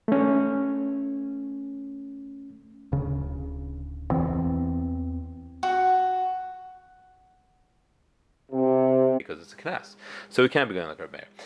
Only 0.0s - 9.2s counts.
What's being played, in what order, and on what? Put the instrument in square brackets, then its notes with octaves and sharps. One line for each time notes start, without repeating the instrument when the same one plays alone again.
[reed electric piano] A3 C#4
[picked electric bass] D1 C#3
E2 E3 C4
[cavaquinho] F#4
[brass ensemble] C3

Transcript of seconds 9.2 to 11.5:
because it's a Knas. So we can't be going like a Meir.